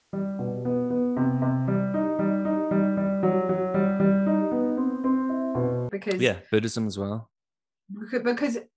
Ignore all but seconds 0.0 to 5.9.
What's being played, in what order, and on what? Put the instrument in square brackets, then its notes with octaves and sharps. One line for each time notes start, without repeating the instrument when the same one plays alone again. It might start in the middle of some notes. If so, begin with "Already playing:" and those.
[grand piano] G3
B2
B3
B3
C3
C3
G3
D#4
G3
D#4
G3
G3
F#3
F#3
G3
G3
D#4
B3
C4
C4
E4
B2